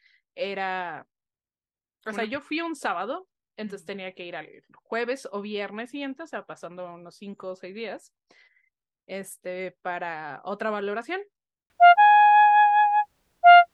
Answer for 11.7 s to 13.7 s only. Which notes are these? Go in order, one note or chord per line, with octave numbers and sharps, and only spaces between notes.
F5
G#5
F5